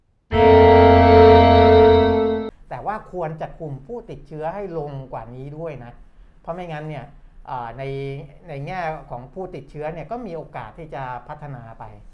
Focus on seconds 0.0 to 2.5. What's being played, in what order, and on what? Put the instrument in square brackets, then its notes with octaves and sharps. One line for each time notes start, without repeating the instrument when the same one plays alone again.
[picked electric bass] E1 [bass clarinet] F2 [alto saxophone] A3 [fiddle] A#3